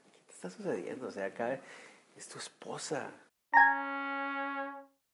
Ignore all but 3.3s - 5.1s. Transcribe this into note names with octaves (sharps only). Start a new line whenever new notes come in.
C#4 G#5 A#5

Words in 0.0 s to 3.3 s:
te está sucediendo? O sea, acá es tu esposa,